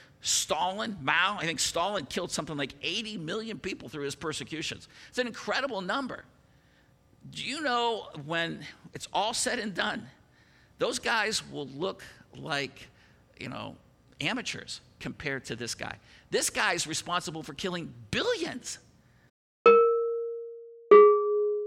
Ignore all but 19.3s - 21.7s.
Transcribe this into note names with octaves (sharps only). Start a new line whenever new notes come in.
A#4
G#4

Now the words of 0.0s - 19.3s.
Stalin, Mao. I think Stalin killed something like 80 million people through his persecutions. It's an incredible number. Do you know when it's all said and done, those guys will look like, you know, amateurs compared to this guy. This guy is responsible for killing billions.